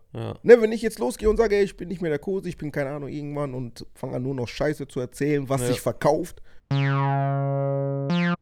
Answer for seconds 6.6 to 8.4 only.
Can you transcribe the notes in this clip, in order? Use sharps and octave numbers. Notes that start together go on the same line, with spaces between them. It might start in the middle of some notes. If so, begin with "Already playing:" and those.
C#3
F3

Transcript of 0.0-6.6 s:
Ja. Ne, wenn ich jetzt losgehe und sage, ey, ich bin nicht mehr der Kose, ich bin keine Ahnung irgendwann und fange an nur noch Scheiße zu erzählen, was Ja. sich verkauft,